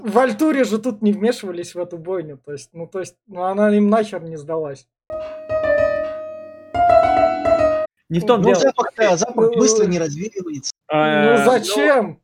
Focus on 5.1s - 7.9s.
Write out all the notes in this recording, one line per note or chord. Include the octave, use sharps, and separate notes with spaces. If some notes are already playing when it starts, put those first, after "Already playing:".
Already playing: D#5
D#5
D5
D#5
F5
E5
F#5
E5
E5
D#5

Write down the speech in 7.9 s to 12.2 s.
Не в том Ну, дело. запах-то, запах Ну, быстро не развеивается. А, ну, зачем?